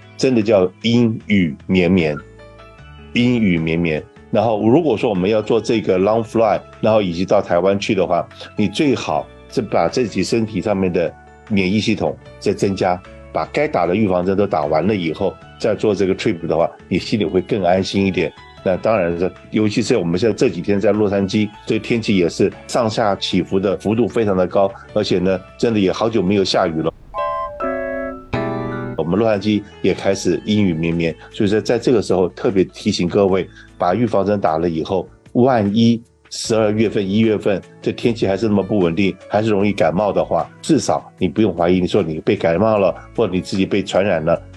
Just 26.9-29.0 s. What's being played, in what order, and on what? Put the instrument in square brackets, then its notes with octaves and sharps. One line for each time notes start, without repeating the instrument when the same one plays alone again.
[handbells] D5 G#5 [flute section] E5 C6
[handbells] C4 F#4 D5 [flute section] C#5 E5 [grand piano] E6
[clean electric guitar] B2 G3 [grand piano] G#3 E4 [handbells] G5 A6 [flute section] D6
[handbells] F6 F#6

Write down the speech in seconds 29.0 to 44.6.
我们洛杉矶也开始阴雨绵绵，所以说在这个时候特别提醒各位，把预防针打了以后，万一。十二月份、一月份，这天气还是那么不稳定，还是容易感冒的话，至少你不用怀疑，你说你被感冒了，或者你自己被传染了，